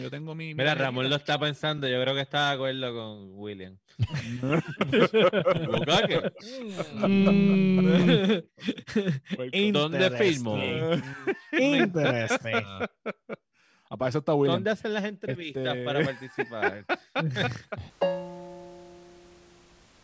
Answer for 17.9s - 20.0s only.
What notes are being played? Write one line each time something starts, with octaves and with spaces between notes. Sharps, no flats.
F3 C#5 A#5